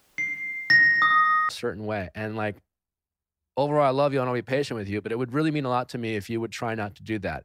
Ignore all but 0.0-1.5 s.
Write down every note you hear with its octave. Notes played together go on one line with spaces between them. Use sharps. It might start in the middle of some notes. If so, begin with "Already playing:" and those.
C7
A#6
D#6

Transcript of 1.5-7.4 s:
certain way. And like overall i love you and i'll be patient with you but it would really mean a lot to me if you would try not to do that.